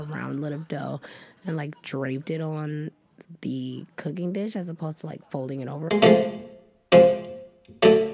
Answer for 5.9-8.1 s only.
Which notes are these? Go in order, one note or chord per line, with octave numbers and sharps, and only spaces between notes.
G#3
C3 F3 G#3 A3
C3 F3 G#3
D3 F#3 A3